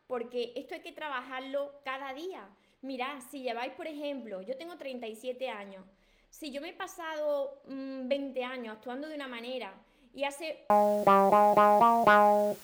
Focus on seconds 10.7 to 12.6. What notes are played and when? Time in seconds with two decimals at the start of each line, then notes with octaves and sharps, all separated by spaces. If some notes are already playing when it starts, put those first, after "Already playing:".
Already playing: G#3
11.07 G3
11.32 G#3
11.57 G#3
11.81 A#3
12.07 G#3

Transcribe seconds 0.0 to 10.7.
porque esto hay que trabajarlo cada día. Mirad, si lleváis, por ejemplo, yo tengo 37 años, si yo me he pasado 20 mm, años actuando de una manera y hace